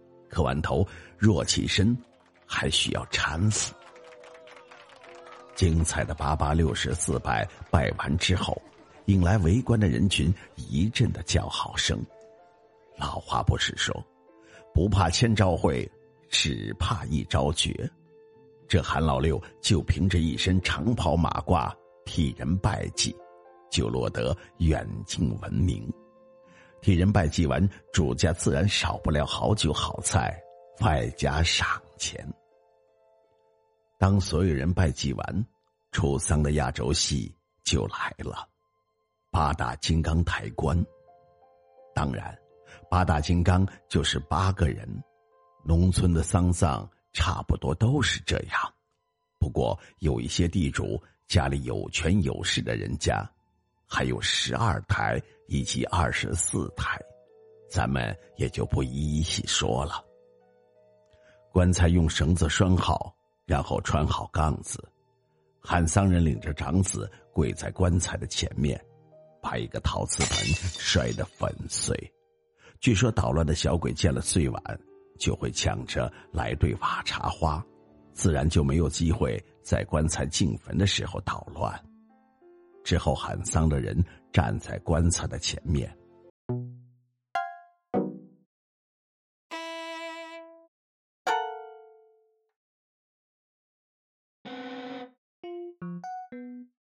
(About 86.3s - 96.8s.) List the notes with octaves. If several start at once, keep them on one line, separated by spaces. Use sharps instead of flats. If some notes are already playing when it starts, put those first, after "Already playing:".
B2
F5 G5 C6 F6 G#6
D#3 F#3 G3 B3
E4
A4 A#4 F5 F#5
B3 C4
F4
F3
F#5
B3